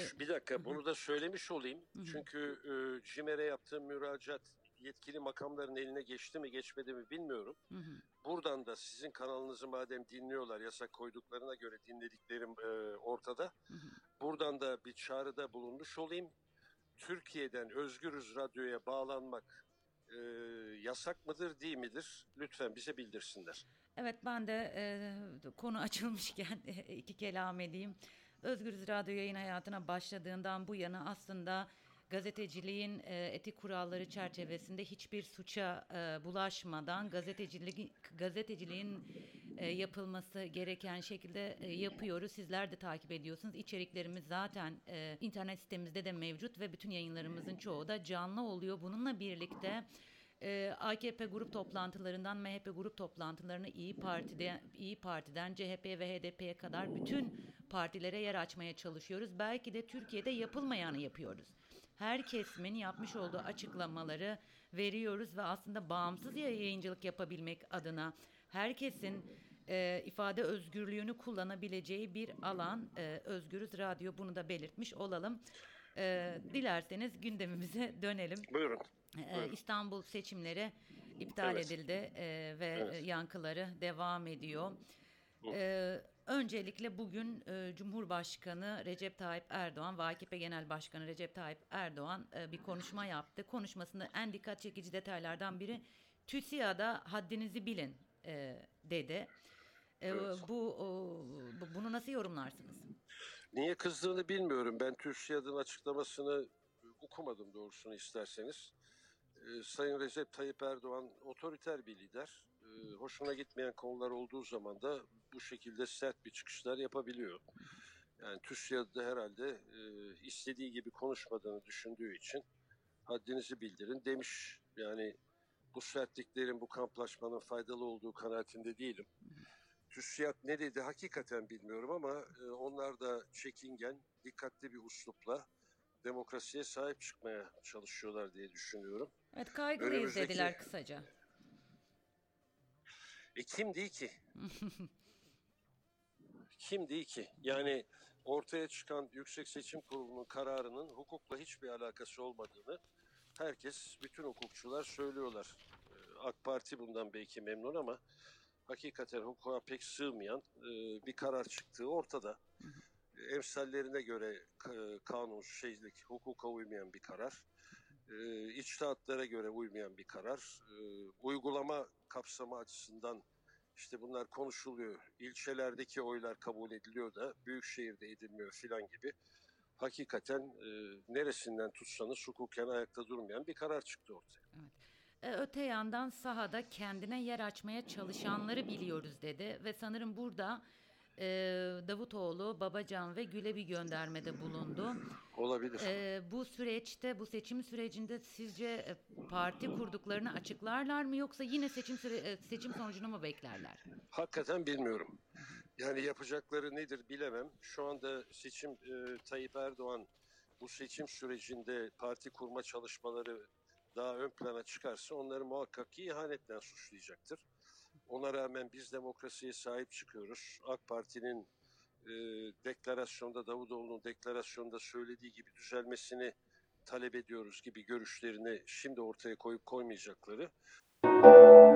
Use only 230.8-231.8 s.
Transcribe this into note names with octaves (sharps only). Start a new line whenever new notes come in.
D#4 F#4
D2 A3 D4 B4 E5 G5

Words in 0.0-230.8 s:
ki şu- bir dakika bunu da söylemiş olayım. Çünkü e, CİMER'e yaptığım müracaat yetkili makamların eline geçti mi geçmedi mi bilmiyorum. Buradan da sizin kanalınızı madem dinliyorlar yasak koyduklarına göre dinlediklerim e, ortada. Buradan da bir çağrıda bulunmuş olayım. Türkiye'den Özgürüz Radyo'ya bağlanmak e, yasak mıdır değil midir? Lütfen bize bildirsinler. Evet ben de e, konu açılmışken iki kelam edeyim. Özgürüz Radyo yayın hayatına başladığından bu yana aslında gazeteciliğin e, etik kuralları çerçevesinde hiçbir suça e, bulaşmadan gazetecilik gazeteciliğin e, yapılması gereken şekilde e, yapıyoruz. Sizler de takip ediyorsunuz. İçeriklerimiz zaten e, internet sitemizde de mevcut ve bütün yayınlarımızın çoğu da canlı oluyor. Bununla birlikte ee, AKP grup toplantılarından MHP grup toplantılarını İyi Parti'de İyi Parti'den CHP ve HDP'ye kadar bütün partilere yer açmaya çalışıyoruz. Belki de Türkiye'de yapılmayanı yapıyoruz. Her kesimin yapmış olduğu açıklamaları veriyoruz ve aslında bağımsız yayıncılık yapabilmek adına herkesin e, ifade özgürlüğünü kullanabileceği bir alan e, Özgürüz Radyo bunu da belirtmiş olalım. E, dilerseniz gündemimize dönelim. Buyurun. Ee, Buyurun. İstanbul seçimleri iptal Evet. edildi e, ve Evet. e, yankıları devam ediyor. Ee, öncelikle bugün e, Cumhurbaşkanı Recep Tayyip Erdoğan ve AKP Genel Başkanı Recep Tayyip Erdoğan e, bir konuşma yaptı. Konuşmasında en dikkat çekici detaylardan biri TÜSİAD'a haddinizi bilin e, dedi. E, Evet. bu, o, bu- bunu nasıl yorumlarsınız? Niye kızdığını bilmiyorum. Ben TÜRSİAD'ın açıklamasını okumadım doğrusunu isterseniz. Ee, Sayın Recep Tayyip Erdoğan otoriter bir lider. Ee, hoşuna gitmeyen konular olduğu zaman da bu şekilde sert bir çıkışlar yapabiliyor. Yani TÜRSİAD'da herhalde e, istediği gibi konuşmadığını düşündüğü için haddinizi bildirin demiş. Yani bu sertliklerin, bu kamplaşmanın faydalı olduğu kanaatinde değilim. TÜSİAD ne dedi hakikaten bilmiyorum ama e, onlar da çekingen, dikkatli bir uslupla demokrasiye sahip çıkmaya çalışıyorlar diye düşünüyorum. Evet kaygılıyız Önümüzdeki- dediler kısaca. E kim değil ki? kim değil ki? Yani ortaya çıkan Yüksek Seçim Kurulu'nun kararının hukukla hiçbir alakası olmadığını herkes, bütün hukukçular söylüyorlar. E, AK Parti bundan belki memnun ama hakikaten hukuka pek sığmayan e, bir karar çıktığı ortada. E, Emsallerine göre ka- kanun, şeylik, hukuka uymayan bir karar. E, içtihatlara göre uymayan bir karar. E, uygulama kapsamı açısından işte bunlar konuşuluyor. İlçelerdeki oylar kabul ediliyor da büyükşehirde edilmiyor filan gibi. Hakikaten e, neresinden tutsanız hukuken ayakta durmayan bir karar çıktı ortaya. E, Öte yandan sahada kendine yer açmaya çalışanları biliyoruz dedi ve sanırım burada e, Davutoğlu, Babacan ve Gül'e bir göndermede bulundu. Olabilir. E, bu süreçte, bu seçim sürecinde sizce e, parti kurduklarını açıklarlar mı yoksa yine seçim süre, e, seçim sonucunu mu beklerler? Hakikaten bilmiyorum. Yani yapacakları nedir bilemem. Şu anda seçim e, Tayyip Erdoğan bu seçim sürecinde parti kurma çalışmaları daha ön plana çıkarsa onları muhakkak ki ihanetten suçlayacaktır. Ona rağmen biz demokrasiye sahip çıkıyoruz. AK Parti'nin e, deklarasyonda Davutoğlu'nun deklarasyonda söylediği gibi düzelmesini talep ediyoruz gibi görüşlerini şimdi ortaya koyup koymayacakları